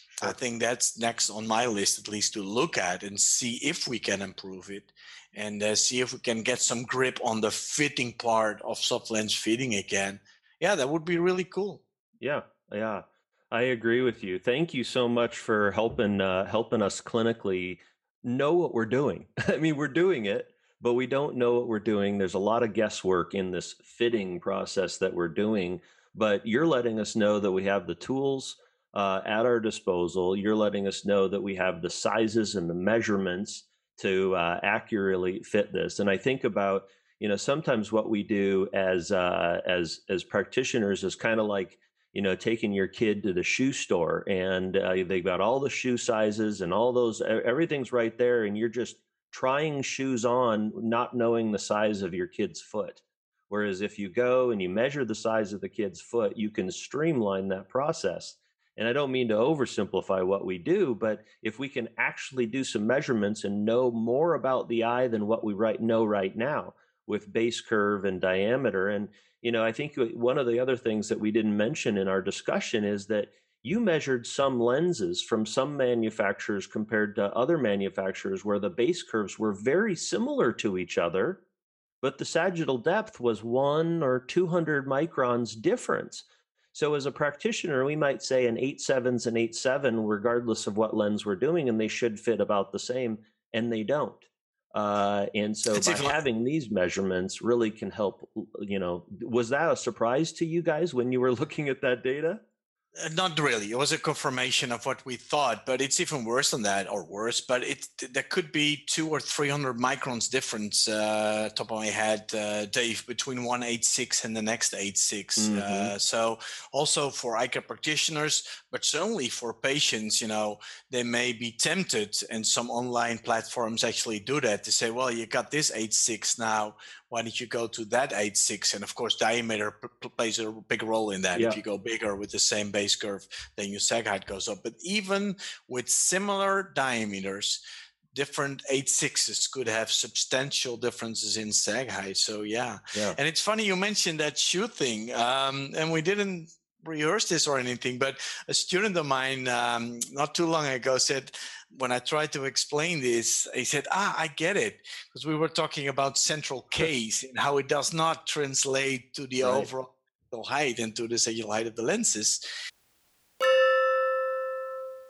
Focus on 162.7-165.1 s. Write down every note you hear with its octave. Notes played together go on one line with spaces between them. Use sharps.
C5 E6 A6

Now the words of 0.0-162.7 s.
i think that's next on my list at least to look at and see if we can improve it and uh, see if we can get some grip on the fitting part of soft lens fitting again. Yeah that would be really cool. Yeah yeah I agree with you. Thank you so much for helping uh, helping us clinically know what we're doing. I mean, we're doing it, but we don't know what we're doing. There's a lot of guesswork in this fitting process that we're doing. But you're letting us know that we have the tools uh, at our disposal. You're letting us know that we have the sizes and the measurements to uh, accurately fit this. And I think about you know sometimes what we do as uh, as as practitioners is kind of like you know, taking your kid to the shoe store and uh, they've got all the shoe sizes and all those, everything's right there. And you're just trying shoes on, not knowing the size of your kid's foot. Whereas if you go and you measure the size of the kid's foot, you can streamline that process. And I don't mean to oversimplify what we do, but if we can actually do some measurements and know more about the eye than what we right know right now, with base curve and diameter. And, you know, I think one of the other things that we didn't mention in our discussion is that you measured some lenses from some manufacturers compared to other manufacturers where the base curves were very similar to each other, but the sagittal depth was one or 200 microns difference. So as a practitioner, we might say an 8.7's an 8.7, regardless of what lens we're doing, and they should fit about the same, and they don't. Uh, and so by having these measurements really can help, you know, was that a surprise to you guys when you were looking at that data? Uh, not really. It was a confirmation of what we thought, but it's even worse than that, or worse. But it there could be two or three hundred microns difference. Uh, top of my head, uh, Dave, between one eight six and the next eight six. Mm-hmm. Uh, so also for eye care practitioners, but certainly for patients, you know, they may be tempted, and some online platforms actually do that to say, well, you got this eight six now why don't you go to that 8.6 and of course diameter p- plays a big role in that yeah. if you go bigger with the same base curve then your sag height goes up but even with similar diameters different 8.6s could have substantial differences in sag height so yeah, yeah. and it's funny you mentioned that shoe thing um, and we didn't rehearse this or anything, but a student of mine um, not too long ago said, when I tried to explain this, he said, "Ah, I get it," because we were talking about central K's and how it does not translate to the right. overall height and to the cellular height of the lenses.